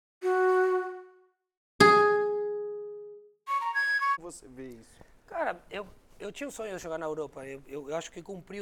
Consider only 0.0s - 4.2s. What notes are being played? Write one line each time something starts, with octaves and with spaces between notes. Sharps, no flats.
F#4
G#4
C#6
A#5
G#6
C#6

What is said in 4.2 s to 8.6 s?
você vê isso? Cara, eu, eu tinha um sonho de jogar na Europa. Eu, eu, eu acho que cumpri